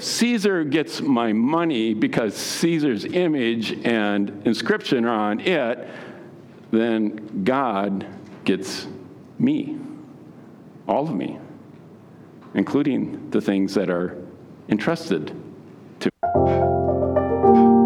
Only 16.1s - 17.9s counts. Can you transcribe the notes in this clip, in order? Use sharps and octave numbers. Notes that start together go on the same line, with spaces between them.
F5
F2 C3 G3 D5
F5
D5
D5
D5
A#4
A#2 G3 A#3 G4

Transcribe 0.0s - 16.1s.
if Caesar gets my money because Caesar's image and inscription are on it, then God gets me, all of me, including the things that are entrusted to